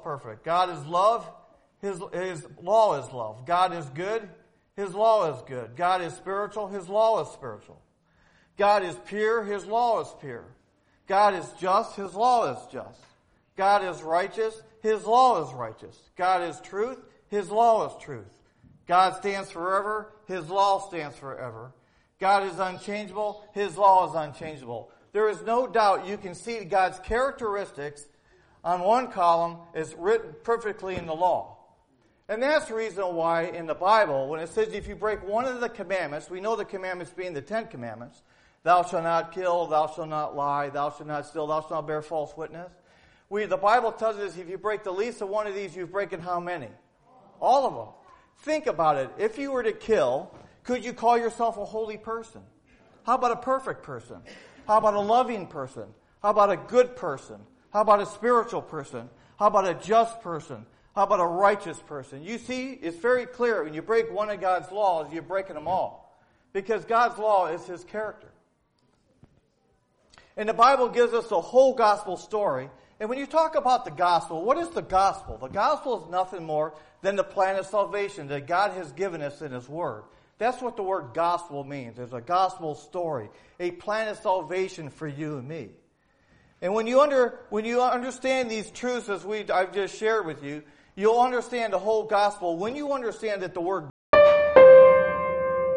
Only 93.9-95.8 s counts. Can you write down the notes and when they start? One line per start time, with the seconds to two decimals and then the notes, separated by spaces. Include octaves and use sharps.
94.13 D5
94.56 C5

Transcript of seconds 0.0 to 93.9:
perfect. God is love. His, His law is love. God is good. His law is good. God is spiritual. His law is spiritual. God is pure. His law is pure. God is just. His law is just. God is righteous. His law is righteous. God is truth. His law is truth. God stands forever. His law stands forever. God is unchangeable. His law is unchangeable. There is no doubt you can see God's characteristics on one column is written perfectly in the law. And that's the reason why in the Bible, when it says if you break one of the commandments, we know the commandments being the Ten Commandments, thou shalt not kill, thou shalt not lie, thou shalt not steal, thou shalt not bear false witness. We, the Bible tells us if you break the least of one of these, you've broken how many? All of them. Think about it. If you were to kill, could you call yourself a holy person? How about a perfect person? How about a loving person? How about a good person? How about a spiritual person? How about a just person? How about a righteous person? You see, it's very clear when you break one of God's laws, you're breaking them all. Because God's law is His character. And the Bible gives us a whole gospel story. And when you talk about the gospel, what is the gospel? The gospel is nothing more than the plan of salvation that God has given us in His Word. That's what the word gospel means. There's a gospel story, a plan of salvation for you and me. And when you under, when you understand these truths as we, I've just shared with you, you'll understand the whole gospel when you understand that the word